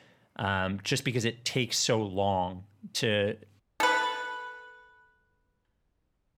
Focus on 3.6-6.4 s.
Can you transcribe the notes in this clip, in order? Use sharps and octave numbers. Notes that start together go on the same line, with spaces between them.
A4 B4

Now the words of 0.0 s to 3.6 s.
Um, just because it takes so long to